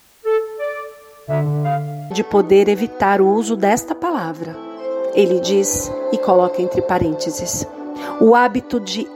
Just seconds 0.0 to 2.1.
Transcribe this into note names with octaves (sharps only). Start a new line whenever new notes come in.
A4
D5
D3 E5
F5